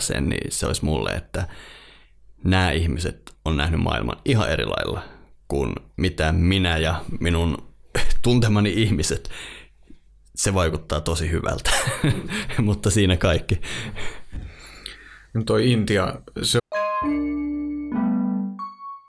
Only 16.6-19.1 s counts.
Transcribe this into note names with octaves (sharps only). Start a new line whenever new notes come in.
D#5 C6 G#6 D#7
C2 D4 C#7
G3 A3 B3
C#6